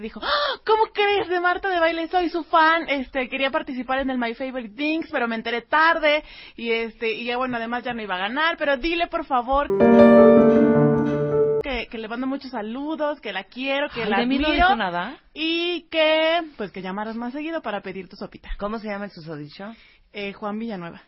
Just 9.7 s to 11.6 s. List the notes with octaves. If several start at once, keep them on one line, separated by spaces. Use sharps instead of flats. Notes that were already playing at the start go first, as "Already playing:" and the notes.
Already playing: G3
A#3 D5
D5
A4
A3
D4
D3
D4
A4
A4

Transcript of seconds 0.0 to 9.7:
dijo, "Ah, ¿cómo crees de Marta de Baile? Soy su fan, este, quería participar en el My Favorite Things, pero me enteré tarde y este, y ya bueno, además ya no iba a ganar, pero dile por favor